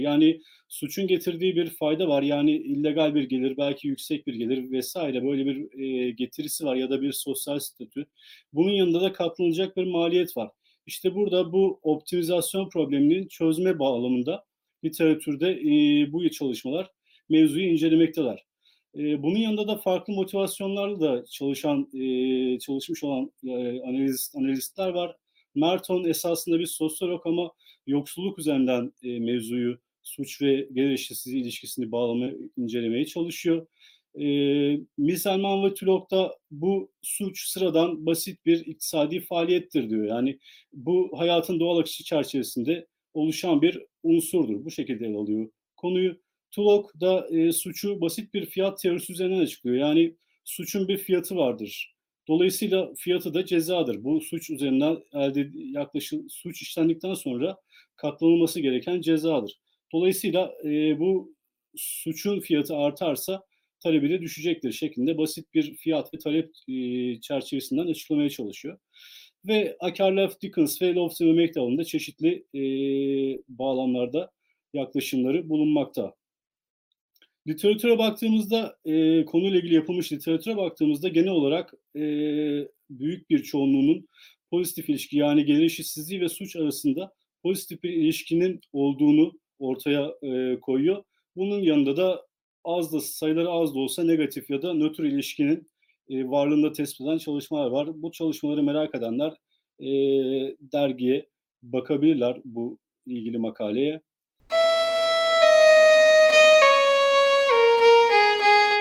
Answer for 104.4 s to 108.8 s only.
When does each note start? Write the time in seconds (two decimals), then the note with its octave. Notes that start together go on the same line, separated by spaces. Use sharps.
104.52 E5
105.42 D#5
106.32 D#5
106.62 C#5
107.52 A#4
107.81 A#4
108.11 G#4
108.42 G#4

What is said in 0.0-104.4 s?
Yani suçun getirdiği bir fayda var. Yani illegal bir gelir, belki yüksek bir gelir vesaire böyle bir e, getirisi var ya da bir sosyal statü. Bunun yanında da katlanacak bir maliyet var. İşte burada bu optimizasyon probleminin çözme bağlamında literatürde e, bu çalışmalar mevzuyu incelemekteler. E, bunun yanında da farklı motivasyonlarla da çalışan, e, çalışmış olan e, analist, analistler var. Merton esasında bir sosyolog ama yoksulluk üzerinden e, mevzuyu suç ve gelir eşitsizliği ilişkisini bağlamaya, incelemeye çalışıyor. E, Miselman ve Tulok da bu suç sıradan basit bir iktisadi faaliyettir diyor. Yani bu hayatın doğal akışı çerçevesinde oluşan bir unsurdur. Bu şekilde ele alıyor konuyu. Tulok da e, suçu basit bir fiyat teorisi üzerinden açıklıyor. Yani suçun bir fiyatı vardır. Dolayısıyla fiyatı da cezadır. Bu suç üzerinden elde yaklaşık suç işlendikten sonra katlanılması gereken cezadır. Dolayısıyla e, bu suçun fiyatı artarsa talebi de düşecektir şeklinde basit bir fiyat ve talep e, çerçevesinden açıklamaya çalışıyor. Ve Akarlef, Dickens ve Lofton ve McDowell'ın da çeşitli e, bağlamlarda yaklaşımları bulunmakta. Literatüre baktığımızda, e, konuyla ilgili yapılmış literatüre baktığımızda genel olarak e, büyük bir çoğunluğunun pozitif ilişki yani gelir eşitsizliği ve suç arasında pozitif bir ilişkinin olduğunu ortaya e, koyuyor. Bunun yanında da az da sayıları az da olsa negatif ya da nötr ilişkinin e, varlığında tespit edilen çalışmalar var. Bu çalışmaları merak edenler e, dergiye bakabilirler bu ilgili makaleye.